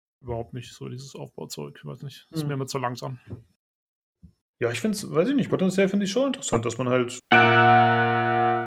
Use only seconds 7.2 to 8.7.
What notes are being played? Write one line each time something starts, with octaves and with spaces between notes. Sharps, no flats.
A#2 A#4 E5 F#5 F#6 D7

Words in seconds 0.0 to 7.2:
überhaupt nicht so dieses Aufbauzeug. Ich weiß nicht, ist hm. mir immer zu langsam. Ja, ich finde es, weiß ich nicht, potenziell finde ich schon interessant, dass man halt